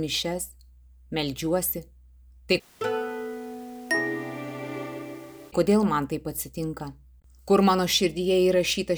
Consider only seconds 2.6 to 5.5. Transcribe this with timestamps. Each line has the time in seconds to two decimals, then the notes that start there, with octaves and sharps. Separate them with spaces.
2.81 B3 A4
3.91 C3 D4 E4 G4 G#4 A#6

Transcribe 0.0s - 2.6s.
mišes, meldžiuosi, tai